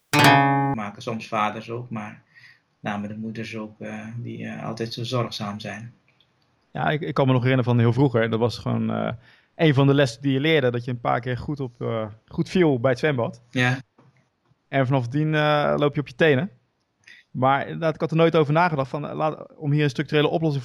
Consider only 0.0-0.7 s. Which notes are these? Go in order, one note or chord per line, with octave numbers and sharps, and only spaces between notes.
D3
B2
C#3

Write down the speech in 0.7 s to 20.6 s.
maken. Soms vaders ook, maar met name de moeders ook, die altijd zo zorgzaam zijn. Ja, ik, ik kan me nog herinneren van heel vroeger. Dat was gewoon een van de lessen die je leerde. Dat je een paar keer goed, op, goed viel bij het zwembad. Ja. En vanaf dien loop je op je tenen. Maar inderdaad, ik had er nooit over nagedacht van, laat, om hier een structurele oplossing